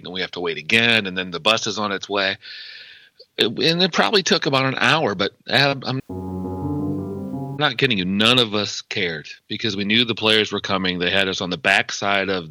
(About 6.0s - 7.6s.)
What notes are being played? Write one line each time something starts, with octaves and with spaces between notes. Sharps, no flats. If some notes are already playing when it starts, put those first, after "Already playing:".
F#2
F#3
F#2
D3
G2
G3
C4
C#3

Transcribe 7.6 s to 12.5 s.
not kidding you. None of us cared because we knew the players were coming. They had us on the back side of